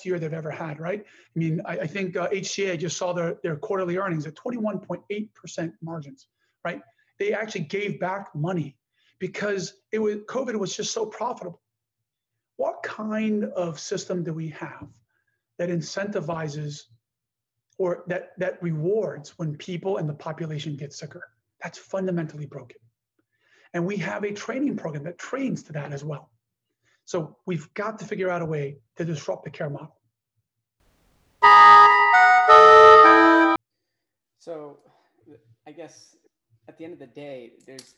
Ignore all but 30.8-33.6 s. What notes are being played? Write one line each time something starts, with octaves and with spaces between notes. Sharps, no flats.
G#4 A#5 B5
F#5
A4 D#5
E4 G5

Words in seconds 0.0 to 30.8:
year they've ever had, right? I mean, I, I think uh, HCA just saw their, their quarterly earnings at 21.8% margins, right? They actually gave back money because it was COVID was just so profitable what kind of system do we have that incentivizes or that, that rewards when people and the population get sicker? That's fundamentally broken. And we have a training program that trains to that as well. So we've got to figure out a way to disrupt the care model.